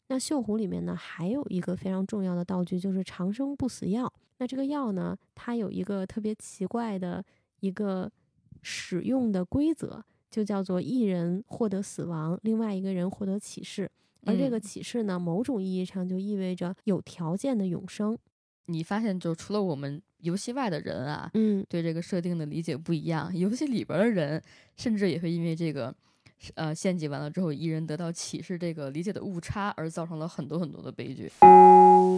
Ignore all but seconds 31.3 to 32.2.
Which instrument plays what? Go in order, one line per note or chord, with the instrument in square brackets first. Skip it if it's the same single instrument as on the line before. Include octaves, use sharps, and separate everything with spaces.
[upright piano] F#3 [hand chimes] G#5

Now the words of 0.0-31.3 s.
那锈湖里面呢，还有一个非常重要的道具，就是长生不死药。那这个药呢，它有一个特别奇怪的一个使用的规则，就叫做一人获得死亡，另外一个人获得启示。而这个启示呢，某种意义上就意味着有条件的永生。你发现，就除了我们游戏外的人啊，嗯，对这个设定的理解不一样，游戏里边的人甚至也会因为这个。呃，献祭完了之后，一人得到启示，这个理解的误差而造成了很多很多的悲剧。